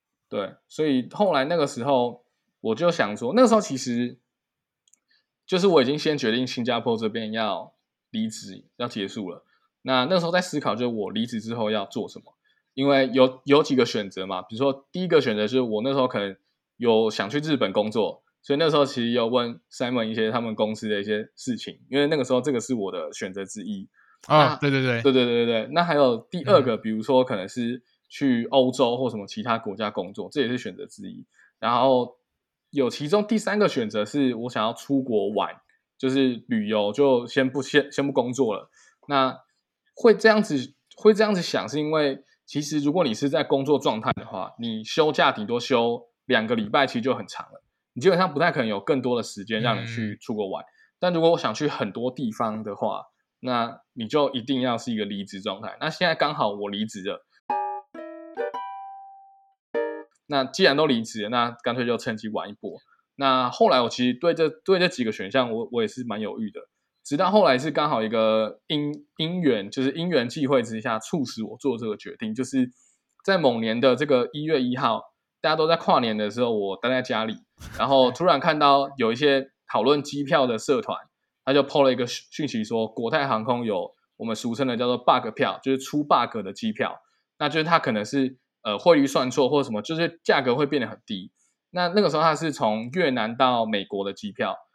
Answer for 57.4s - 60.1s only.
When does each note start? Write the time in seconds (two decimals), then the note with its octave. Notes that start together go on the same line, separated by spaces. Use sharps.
57.50 G4 D5 G#5 A#5
57.94 E4 D#5
58.37 G4 A#4 B4 D5
58.54 G5 B5
59.74 D#4 G#4 A#4 D5